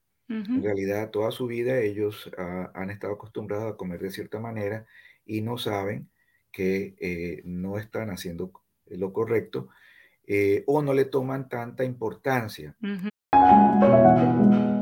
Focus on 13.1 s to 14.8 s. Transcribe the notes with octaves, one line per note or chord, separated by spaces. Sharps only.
C#4 G#5
F#5
G#3 G#5
G#3
B2 C#5
E5
E3 F#5
B3
G#3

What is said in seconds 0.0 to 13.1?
En realidad, toda su vida ellos han estado acostumbrados a comer de cierta manera y no saben que no están haciendo lo correcto eh, o no le toman tanta importancia